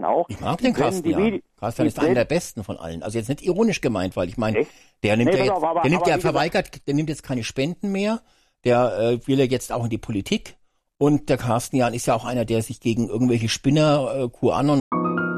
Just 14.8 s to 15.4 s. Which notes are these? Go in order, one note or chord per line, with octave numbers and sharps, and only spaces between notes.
F3 B3 D#4 C#6
D#6
F6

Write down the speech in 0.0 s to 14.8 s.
auch. Ich mag den Carsten die ja. Vide- Carsten ist einer der besten von allen. Also jetzt nicht ironisch gemeint, weil ich meine, der nimmt Nee, ja jetzt, auf, aber- der nimmt ja verweigert, der nimmt jetzt keine Spenden mehr. Der äh, will ja jetzt auch in die Politik. Und der Carsten Jahn ist ja auch einer, der sich gegen irgendwelche Spinner, äh, QAnon